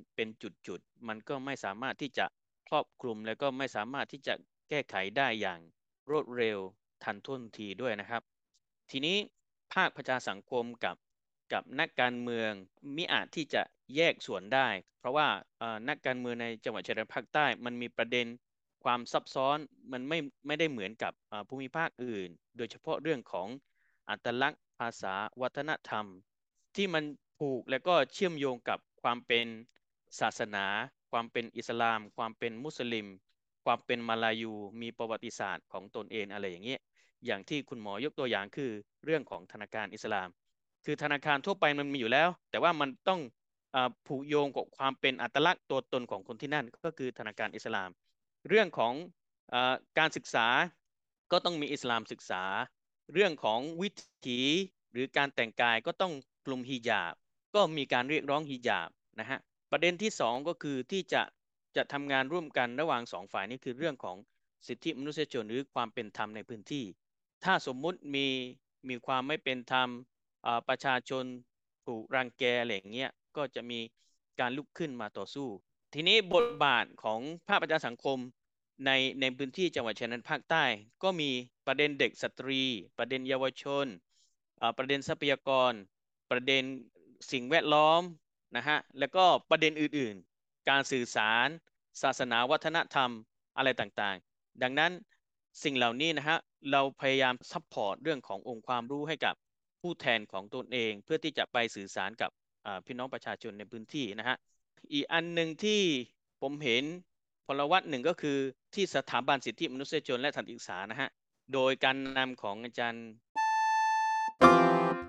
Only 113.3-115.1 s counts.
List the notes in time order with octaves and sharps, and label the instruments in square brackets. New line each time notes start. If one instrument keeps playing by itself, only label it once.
[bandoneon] A5
[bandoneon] E3 F3 G4 [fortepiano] C4 F4 D6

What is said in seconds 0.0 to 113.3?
เป็นจุดๆมันก็ไม่สามารถที่จะครอบคลุมแล้วก็ไม่สามารถที่จะแก้ไขได้อย่างรวดเร็วทันท่วงทีด้วยนะครับทีนี้ภาคประชาสังคมกับกับนักการเมืองมิอาจที่จะแยกส่วนได้เพราะว่านักการเมืองในจังหวัดชายแดนภาคใต้ มันมีประเด็นความซับซ้อนมันไม่ไม่ได้เหมือนกับภูมิภาคอื่น โดยเฉพาะเรื่องของอัตลักษณ์ภาษาวัฒนธรรมที่มันผูกและก็เชื่อมโยงกับความเป็นศาสนาความเป็นอิสลาม ความเป็นมุสลิมความเป็นมาลายู มีประวัติศาสตร์ของตนเองอะไรอย่างเงี้ยอย่างที่คุณหมอยกตัวอย่างคือเรื่องของธนาคารอิสลามคือธนาคารทั่วไปมันมีอยู่แล้ว แต่ว่ามันต้องอผูกโยงกับความเป็นอัตลักษณ์ตัวตนของคนที่นั่น ก็คือธนาคารอิสลามเรื่องของอการศึกษาก็ต้องมีอิสลามศึกษาเรื่องของวิถีหรือการแต่งกายก็ต้องกลุ่มฮิญาบก็มีการเรียกร้องฮิญาบนะฮะประเด็นที่สองก็คือที่จะจะทำงานร่วมกันระหว่างสองฝ่ายนี่คือเรื่องของสิทธิมนุษยชนหรือความเป็นธรรมในพื้นที่ถ้าสมมุติมีมีความไม่เป็นธรรมประชาชนถูกรังแกอะไรอย่างเงี้ยก็จะมีการลุกขึ้นมาต่อสู้ทีนี้บทบาทของภาคประชาสังคมในในพื้นที่จังหวัดชายแดนภาคใต้ก็มีประเด็นเด็กสตรีประเด็นเยาวชนประเด็นทรัพยากรประเด็นสิ่งแวดล้อมนะฮะแล้วก็ประเด็นอื่นๆ การสื่อสารศาสนาวัฒนธรรมอะไรต่างๆ ดังนั้นสิ่งเหล่านี้นะฮะ เราพยายาม support เรื่องขององค์ความรู้ให้กับ ผู้แทนของตนเอง เพื่อที่จะไปสื่อสารกับพี่น้องประชาชนในพื้นที่นะฮะอีกอันหนึ่งที่ผมเห็นพลวัตหนึ่งก็คือที่สถาบันสิทธิมนุษยชนและสันติศึกษานะฮะโดยการนำของอาจารย์